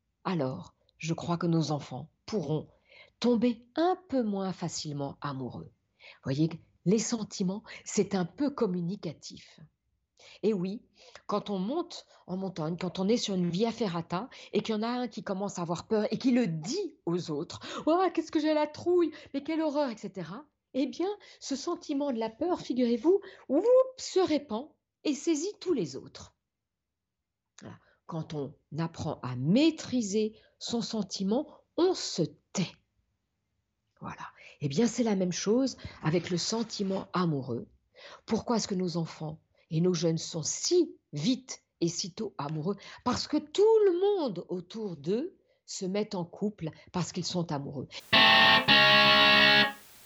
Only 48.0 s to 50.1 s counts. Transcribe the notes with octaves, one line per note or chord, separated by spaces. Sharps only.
A3 C4
G#3 C#4